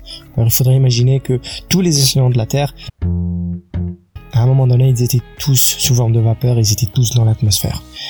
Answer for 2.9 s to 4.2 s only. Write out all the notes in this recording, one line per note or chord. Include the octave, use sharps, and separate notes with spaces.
F2
F2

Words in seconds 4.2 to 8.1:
à un moment donné, ils étaient tous sous forme de vapeur, ils étaient tous dans l'atmosphère.